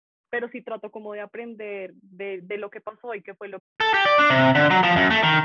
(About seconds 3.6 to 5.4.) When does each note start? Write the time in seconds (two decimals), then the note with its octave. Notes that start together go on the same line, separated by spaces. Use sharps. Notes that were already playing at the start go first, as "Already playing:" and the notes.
3.80 A4
3.94 G4
4.05 D5
4.18 D4
4.30 C3
4.55 D3
4.70 F#3
4.83 F3
4.96 F#2
5.10 A3
5.23 D#3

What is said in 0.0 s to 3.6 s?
pero sí trato como de aprender de, de, lo que pasó y qué fue lo